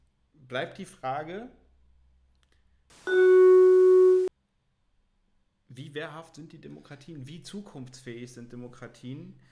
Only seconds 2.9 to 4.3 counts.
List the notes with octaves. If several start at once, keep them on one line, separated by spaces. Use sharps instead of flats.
F#4